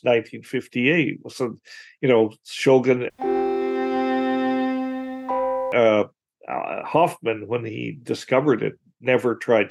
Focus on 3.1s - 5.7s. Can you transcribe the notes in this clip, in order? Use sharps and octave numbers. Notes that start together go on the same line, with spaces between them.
C4 F4 G4 G5
C5 G5 B5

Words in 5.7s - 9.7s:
uh, uh, Hofmann, when he discovered it, never tried